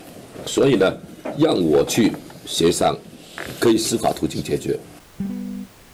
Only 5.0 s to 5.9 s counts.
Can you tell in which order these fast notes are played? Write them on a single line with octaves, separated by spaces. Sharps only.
G3 A3 B3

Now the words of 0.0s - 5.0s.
所以呢，让我去协商，可以司法途径解决。